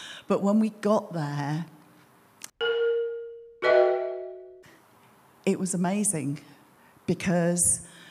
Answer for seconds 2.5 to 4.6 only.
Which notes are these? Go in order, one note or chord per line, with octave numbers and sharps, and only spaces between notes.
A#4
F#4 A4 B4 D#5 E5 G5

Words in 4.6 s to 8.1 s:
it was amazing because,